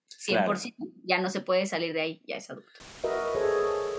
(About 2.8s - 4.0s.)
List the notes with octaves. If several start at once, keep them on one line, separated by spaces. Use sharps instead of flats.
F#4 A#4 B4 D#5 E5
G#4 A4 C5 C#5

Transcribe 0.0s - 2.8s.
100%, ya no se puede salir de ahí, ya es adulto.